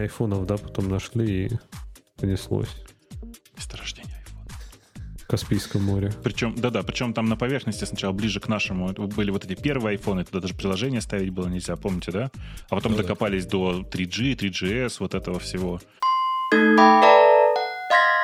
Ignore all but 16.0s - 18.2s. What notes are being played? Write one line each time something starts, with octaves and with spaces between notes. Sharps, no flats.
C6
A3 D#4 A4 G#6
E5 G5 B5 D6
A4 B4 D5 E5 A5 A#5
F#5
D#5 F5 C6 G#6 A#6 B6